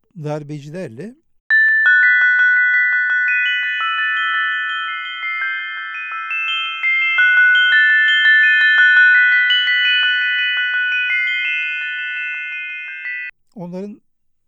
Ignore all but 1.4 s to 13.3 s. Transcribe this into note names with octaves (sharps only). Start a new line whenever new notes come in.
A6
A6
F#6
B6
F#6
F#6
B6
B6
F#6
F#6
D#7
F#7
A6
E6
A6
G7
A6
G7
G7
C7
G7
C7
G6
G6
G6
D#7
E6
E7
G7
E7
C7
E7
F#6
F#6
G7
A6
A6
G7
A6
D#7
A6
F#6
F#6
B6
B6
F#7
B6
D#7
F#6
D#7
D#7
F#6
F#6
D#7
C7
G7
E7
E7
A6
E7
E7
F#6
D#7
D#7
G6
B6